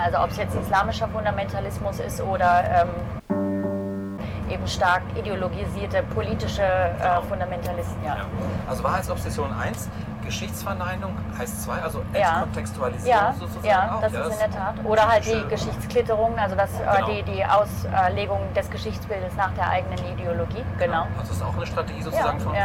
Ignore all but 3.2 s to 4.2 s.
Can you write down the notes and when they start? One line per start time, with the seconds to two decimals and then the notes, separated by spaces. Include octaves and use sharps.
3.30 G2
3.63 G2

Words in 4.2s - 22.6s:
eben stark ideologisierte politische äh, Genau. Fundamentalisten. Ja. Ja. Also Wahrheitsobsession 1, Geschichtsverneinung heißt 2, also. Entkontextualisierung Ja, sozusagen ja, auch. das ja, ist in der Tat. Oder halt die Geschichtsklitterung, also das, äh, Genau. die, die Auslegung des Geschichtsbildes nach der eigenen Ideologie. Genau. Also das ist auch eine Strategie sozusagen Ja, von ja.